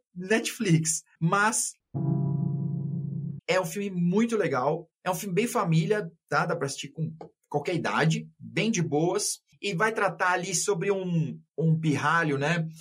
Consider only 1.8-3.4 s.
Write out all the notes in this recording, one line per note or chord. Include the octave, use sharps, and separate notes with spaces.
A2 C#3 E3 F3 G3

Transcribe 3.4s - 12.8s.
é um filme muito legal. É um filme bem família, tá? Dá pra assistir com qualquer idade, bem de boas. E vai tratar ali sobre um, um pirralho, né?